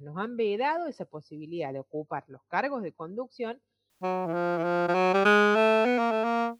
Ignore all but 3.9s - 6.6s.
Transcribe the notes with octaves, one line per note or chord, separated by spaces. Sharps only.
F#3
E3
F3
E3
F3
F3
F#3
G3
G#3
A3
B3
A#3
A3
A#3